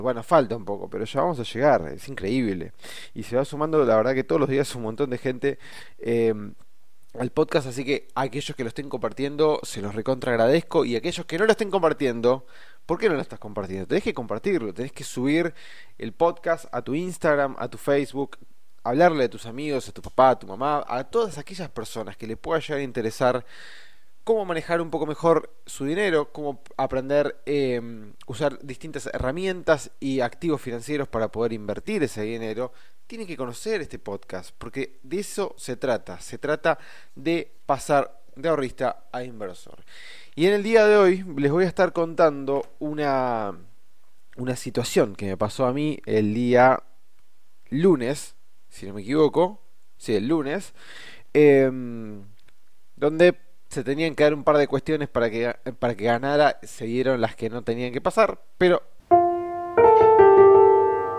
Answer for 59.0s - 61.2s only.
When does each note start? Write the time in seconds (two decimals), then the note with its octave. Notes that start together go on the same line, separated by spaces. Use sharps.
59.11 F4
59.77 A#4
59.84 A4
60.01 A4
60.19 G4
60.37 G4
60.54 A4